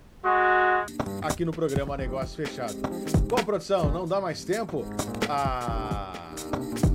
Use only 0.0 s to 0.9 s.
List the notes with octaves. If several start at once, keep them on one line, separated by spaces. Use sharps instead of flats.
G#3 F#4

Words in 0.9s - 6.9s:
aqui no programa Negócio Fechado. Bom, produção, não dá mais tempo? Ah.